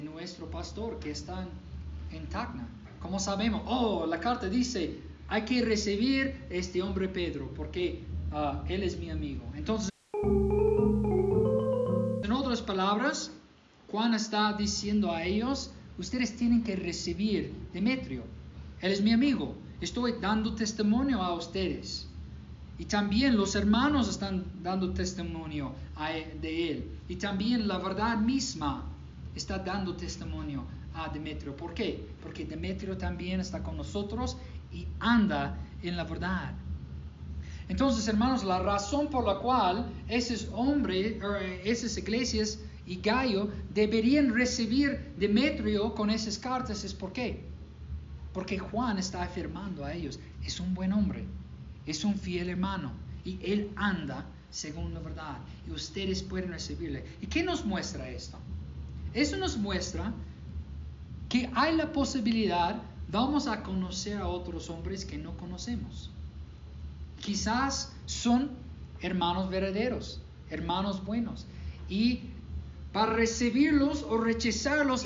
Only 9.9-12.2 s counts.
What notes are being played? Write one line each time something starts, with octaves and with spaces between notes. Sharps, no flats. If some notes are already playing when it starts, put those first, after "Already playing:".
G#4
C#2 B2 G#3 G4
G#4
A4
G#4
C#2 B2 G#3 A#4
G#4
F#4
G4
A2 F#3 A3 A4
C5
C5
B4
A2 F#3 A3 C5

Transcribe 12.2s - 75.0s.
en otras palabras, Juan está diciendo a ellos, ustedes tienen que recibir Demetrio. Él es mi amigo. Estoy dando testimonio a ustedes. Y también los hermanos están dando testimonio de él. Y también la verdad misma está dando testimonio a Demetrio. ¿Por qué? Porque Demetrio también está con nosotros y anda en la verdad. Entonces, hermanos, la razón por la cual esos hombres, er, esas iglesias y Gallo deberían recibir Demetrio con esas cartas es por qué. Porque Juan está afirmando a ellos, es un buen hombre, es un fiel hermano y él anda según la verdad y ustedes pueden recibirle. ¿Y qué nos muestra esto? Eso nos muestra que hay la posibilidad, vamos a conocer a otros hombres que no conocemos. Quizás son hermanos verdaderos, hermanos buenos. Y para recibirlos o rechazarlos,